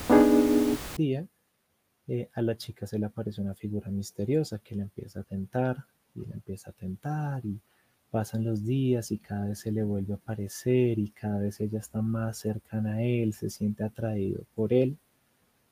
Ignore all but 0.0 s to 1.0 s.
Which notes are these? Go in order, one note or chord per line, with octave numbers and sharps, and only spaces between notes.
B3 D4 D#4 G#4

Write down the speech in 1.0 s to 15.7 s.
día eh, a la chica se le aparece una figura misteriosa que le empieza a tentar y le empieza a tentar y pasan los días y cada vez se le vuelve a aparecer y cada vez ella está más cercana a él, se siente atraído por él.